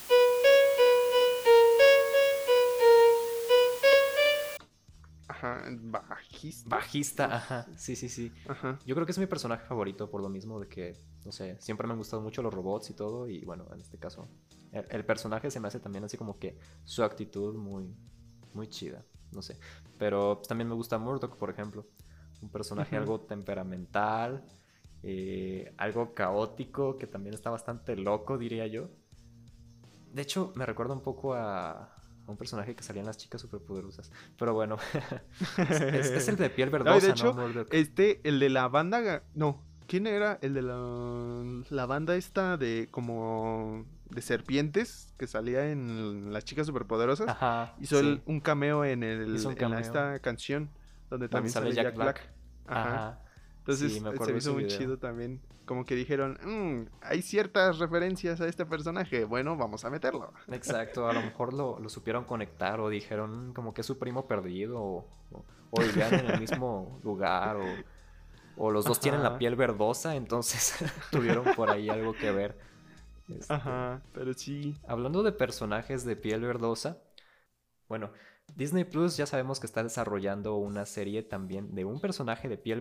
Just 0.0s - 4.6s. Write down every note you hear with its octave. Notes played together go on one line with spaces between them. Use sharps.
B4
C#5
B4
B4
A#4
C#5
C#5
B4
A#4
B4
C#5
D5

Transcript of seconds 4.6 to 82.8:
Ajá, bajista. Bajista, ajá, sí, sí, sí. Ajá. Yo creo que es mi personaje favorito por lo mismo de que, no sé, siempre me han gustado mucho los robots y todo. Y bueno, en este caso, el, el personaje se me hace también así como que su actitud muy, muy chida. No sé. Pero pues, también me gusta Murdoch, por ejemplo. Un personaje algo temperamental, eh, algo caótico, que también está bastante loco, diría yo. De hecho, me recuerda un poco a, a un personaje que salía en las chicas superpoderosas. Pero bueno, es, es- es el de piel No, verdosa, de ¿no? hecho, Murdoch? este, el de la banda. No, ¿quién era? El de la, la banda esta de como de serpientes que salía en las chicas superpoderosas. Ajá. Hizo sí. el- un cameo en, el, en la- esta canción donde también sale Jack Jack, Black. Black. Ajá. Ajá. Entonces Sí, me se me hizo muy video. chido también. Como que dijeron, "Mm, hay ciertas referencias a este personaje. Bueno, vamos a meterlo. Exacto, a lo mejor lo, lo supieron conectar o dijeron "Mm, como que es su primo perdido o, o, o vivían en el mismo lugar o, o los dos tienen la piel verdosa, entonces tuvieron por ahí algo que ver. Este, Ajá, pero sí. Hablando de personajes de piel verdosa, bueno, Disney Plus ya sabemos que está desarrollando una serie también de un personaje de piel